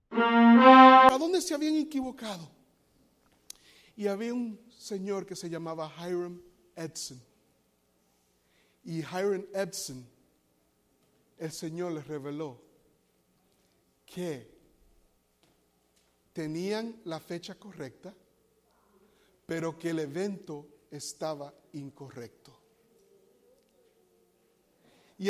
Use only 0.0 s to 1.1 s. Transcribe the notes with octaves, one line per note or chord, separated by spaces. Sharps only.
A#3
C4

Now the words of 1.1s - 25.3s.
¿a dónde se habían equivocado? Y había un señor que se llamaba Hiram Edson. Y Hiram Edson, el Señor les reveló que tenían la fecha correcta, pero que el evento estaba incorrecto. Y